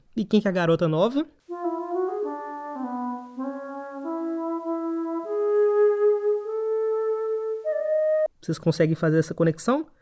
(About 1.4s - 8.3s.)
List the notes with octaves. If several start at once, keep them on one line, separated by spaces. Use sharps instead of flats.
F4
E4
F4
F#4
G#4
D4
C4
B3
C4
C#4
E4
E4
G#4
A4
D#5
D5
D#5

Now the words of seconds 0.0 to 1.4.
E quem que é a garota nova?